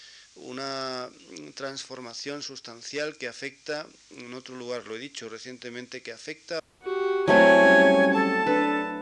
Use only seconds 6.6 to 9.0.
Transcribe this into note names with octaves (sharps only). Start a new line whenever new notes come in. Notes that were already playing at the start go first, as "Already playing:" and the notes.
F#4 G4
F#3 A3 C4 E4 C#5 G#5
G3 C#4
A4 A5
D4 A4 B4